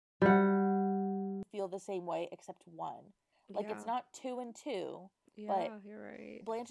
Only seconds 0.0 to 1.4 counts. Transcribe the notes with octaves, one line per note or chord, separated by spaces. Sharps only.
G3 F#5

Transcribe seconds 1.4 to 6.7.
feel the same way except one. Like it's not two and two. Yeah, you're right. Blanche